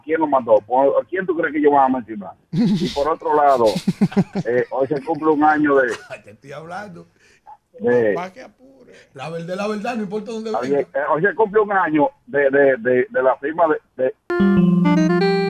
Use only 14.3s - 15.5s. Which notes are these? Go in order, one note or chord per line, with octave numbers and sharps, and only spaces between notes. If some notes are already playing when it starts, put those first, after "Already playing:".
Already playing: F4
G3
F3
D4
D#4
F4
G4